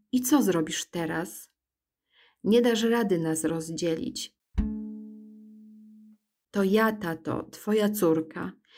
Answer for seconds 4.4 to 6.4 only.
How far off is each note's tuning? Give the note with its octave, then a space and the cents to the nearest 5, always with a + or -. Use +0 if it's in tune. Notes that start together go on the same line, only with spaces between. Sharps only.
A3 -35 C#4 +40